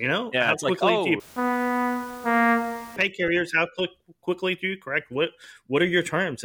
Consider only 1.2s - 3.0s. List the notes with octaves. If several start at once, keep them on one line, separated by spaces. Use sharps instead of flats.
B3
A#3